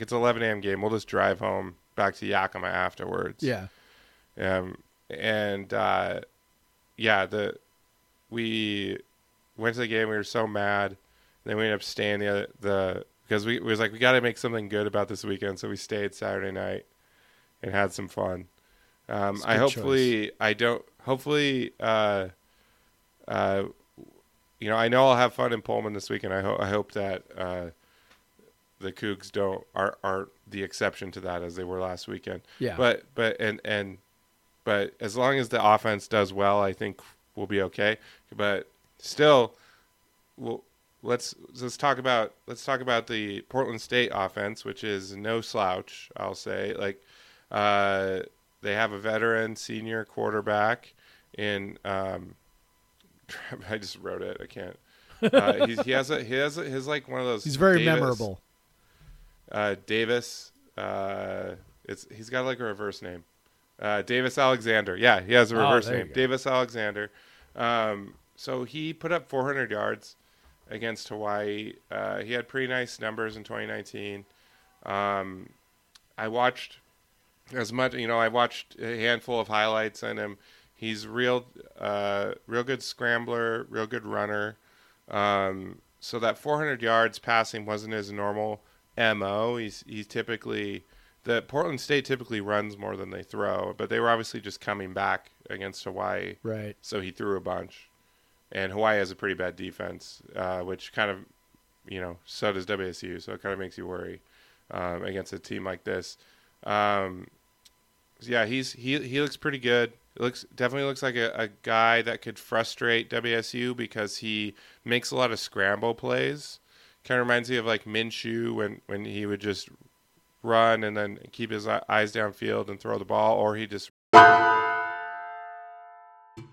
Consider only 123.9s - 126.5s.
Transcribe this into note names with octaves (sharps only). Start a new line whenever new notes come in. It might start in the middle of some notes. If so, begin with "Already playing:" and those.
A4 F5 B5 D#6 F#6 G6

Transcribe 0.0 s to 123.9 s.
it's 11 a.m. game. We'll just drive home back to Yakima afterwards. Yeah. Um, and uh, yeah, the we went to the game. We were so mad. Then we ended up staying the other, the because we was like we got to make something good about this weekend. So we stayed Saturday night and had some fun. Um, I hopefully I don't. Hopefully, uh, uh, you know, I know I'll have fun in Pullman this weekend. I hope I hope that uh, the Cougs don't are aren't the exception to that as they were last weekend. Yeah. But but and and but as long as the offense does well, I think we'll be okay. But still, we'll let's let's talk about let's talk about the Portland State offense, which is no slouch. I'll say like uh, they have a veteran senior quarterback in. Um, I just wrote it. I can't. Uh, he's, he has a he has a, his like one of those. He's very Davis- memorable. Uh, Davis. Uh, it's he's got like a reverse name. Uh, Davis Alexander. Yeah, he has a Oh, reverse you name. Davis Alexander. Um, so he put up 400 yards against Hawaii. Uh, he had pretty nice numbers in 2019. Um, I watched as much, you know, I watched a handful of highlights on him. He's real, uh, real good scrambler, real good runner. Um, so that 400 yards passing wasn't his normal mo. He's he's typically the Portland State typically runs more than they throw, but they were obviously just coming back against Hawaii, Right. so he threw a bunch. And Hawaii has a pretty bad defense, uh, which kind of, you know, so does WSU. So it kind of makes you worry um, against a team like this. Um, yeah, he's he he looks pretty good. It looks definitely looks like a, a guy that could frustrate WSU because he makes a lot of scramble plays. Kind of reminds me of like Minshew when when he would just run and then keep his eye- eyes downfield and throw the ball, or he just